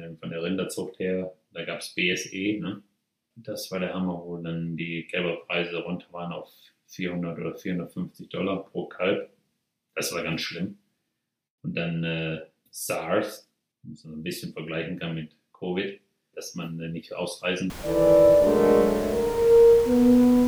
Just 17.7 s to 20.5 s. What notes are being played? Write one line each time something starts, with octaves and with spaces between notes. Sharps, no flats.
D#3 E3 A4 D5
F#3 G#3 A3 D4 A#4
A#4
B3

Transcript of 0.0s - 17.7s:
der, von der Rinderzucht her, da gab's BSE, ne? Das war der Hammer, wo dann die Kälberpreise runter waren auf 400 oder 450 Dollar pro Kalb. Das war ganz schlimm. Und dann äh, SARS, was man ein bisschen vergleichen kann mit Covid, dass man äh, nicht ausreisen